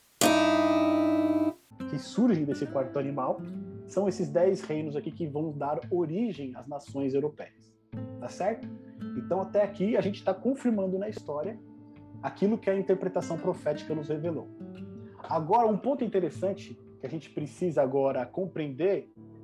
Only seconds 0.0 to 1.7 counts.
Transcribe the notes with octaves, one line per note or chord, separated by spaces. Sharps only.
G2 D#4 E4